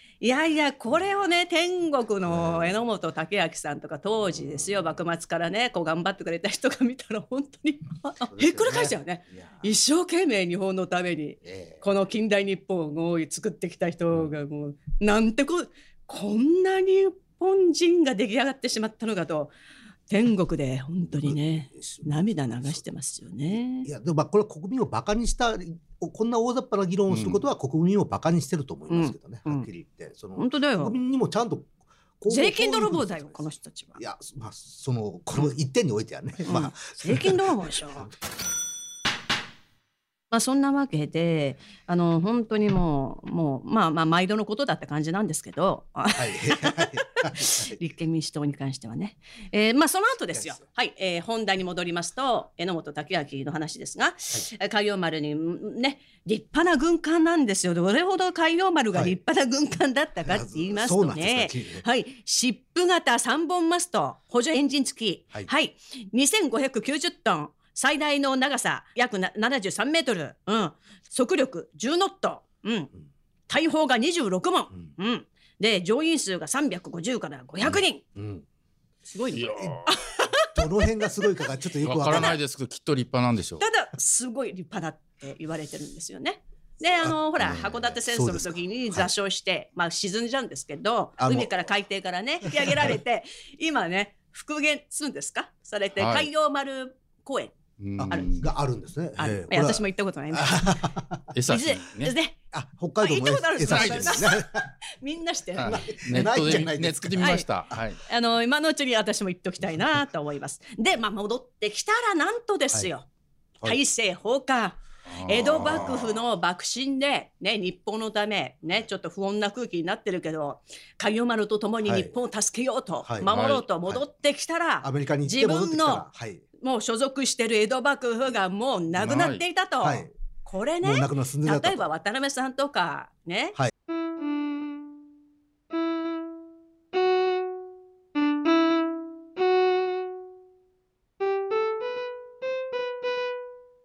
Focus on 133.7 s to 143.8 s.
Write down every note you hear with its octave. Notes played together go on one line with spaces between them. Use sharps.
E4
D4
E4
F#4
D4
E4
F#4
G4
A4
B4
C5
B4
B4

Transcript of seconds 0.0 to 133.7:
いやいや、これをね、天国の榎本武明さんとか当時ですよ、幕末からね、こう頑張ってくれた人が見たら本当に、ああひっくり返しちゃうね。一生懸命日本のために、ええ。この近代日本を作ってきた人がもう、なんてこ、こんなに日本人が出来上がってしまったのかと、天国で本当にね、涙流してますよねい。や、でもまあこれは国民をバカにした、こんな大雑把な議論をすることは国民をバカにしてると思いますけどね、うんはっきり言って。その本当だよ国。民にもちゃんと税金泥棒だよ、この人たちは。いや、まあ、その、この一点においてはね、まあ、税金泥棒でしょ。まあそんなわけで、あの、本当にもう、もう、まあまあ毎度のことだって感じなんですけど、あはい。はい立憲民主党に関してはね。えーまあその後ですよ。はい、えー本題に戻りますと、榎本武明の話ですが、海洋丸にね、立派な軍艦なんですよ。どれほど海洋丸が立派な軍艦だったかって言いますとね。かね、はい、シップ型3本マスト、補助エンジン付き、はい。はい、2590トン、最大の長さ約な73メートル、うん、速力10ノット、うん、大砲が26門、うん、で、乗員数が350から500人。うん。すごいね。いやどの辺がすごいかがちょっとよー、わからな。ないいですけど、きっと立派なんでしょう。ただ、すごい立派だって言われてるんですよね。で、あの、ほら、函館戦争の時に座礁して、まあ沈んじゃうんですけど、海から海底からね、引き上げられて、今ね、復元するんですか？されて、はい。海洋丸公園うんあがあるんですね。ある。私も行ったことないんだ江差けど。でにね。ね、あ、北海道もあ行ったことあるんです。みんなしてる。はいないネットでネッないですかトで見ました。はい。あの、今のうちに私も言っておきたいなと思います。で、まあ、戻ってきたら、なんとですよ。はい大政奉還。江戸幕府の幕臣で、ね、日本のため、ね、ちょっと不穏な空気になってるけど、海洋丸と共に日本を助けようと、はい守ろうと戻ってきたら、アメリカに行って戻ってきたら、はい。もう所属してる江戸幕府がもうなくなっていたと。はい。これね。例えば渡辺さんとか、ね、はい。